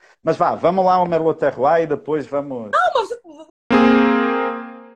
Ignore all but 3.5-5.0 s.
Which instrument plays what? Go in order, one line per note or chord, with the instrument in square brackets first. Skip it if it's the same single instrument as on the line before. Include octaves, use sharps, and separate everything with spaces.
[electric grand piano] A#3 C4 G#4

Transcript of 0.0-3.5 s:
Mas vá, vamos lá ao Merlot Terroir e depois vamos não, mas...